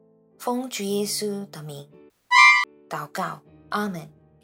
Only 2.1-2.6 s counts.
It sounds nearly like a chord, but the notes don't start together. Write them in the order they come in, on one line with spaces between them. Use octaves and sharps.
B5 C6 D6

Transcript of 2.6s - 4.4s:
祷告，阿门。